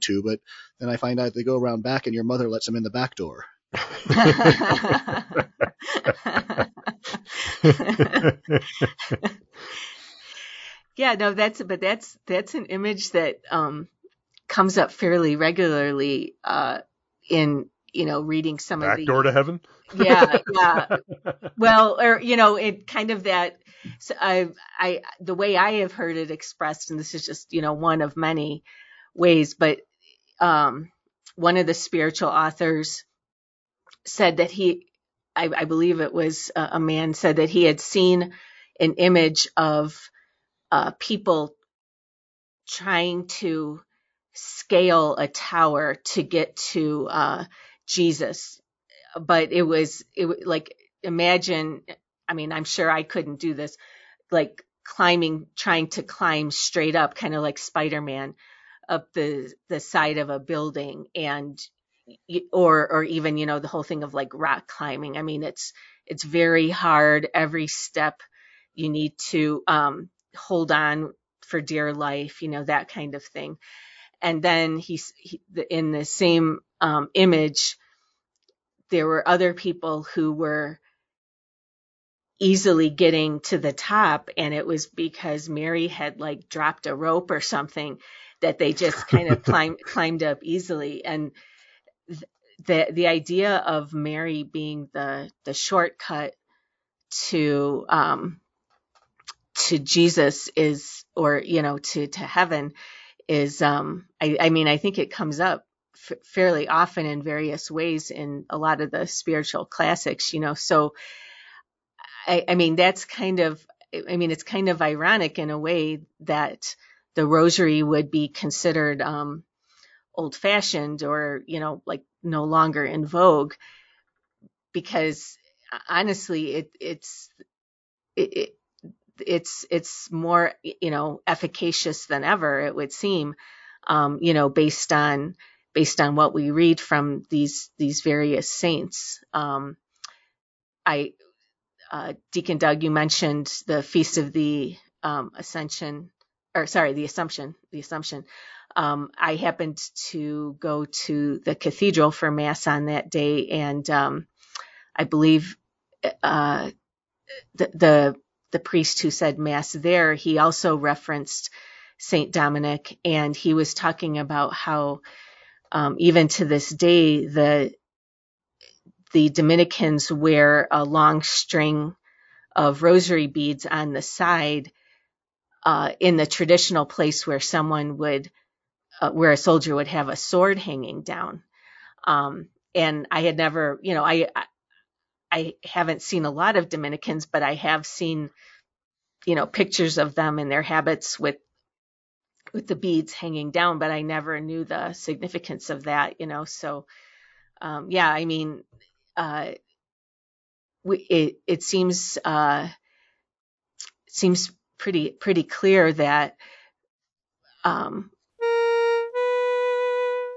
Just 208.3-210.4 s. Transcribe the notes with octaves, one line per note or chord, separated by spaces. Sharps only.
A#4
B4